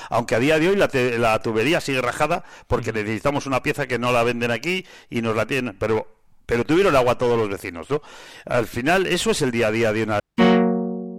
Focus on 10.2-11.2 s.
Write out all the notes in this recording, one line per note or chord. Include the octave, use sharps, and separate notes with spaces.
F#3 A#3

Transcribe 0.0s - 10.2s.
aunque a día de hoy la, te- la tubería sigue rajada porque necesitamos una pieza que no la venden aquí y nos la tienen, pero pero tuvieron agua todos los vecinos, ¿no? Al final, eso es el día a día de, una-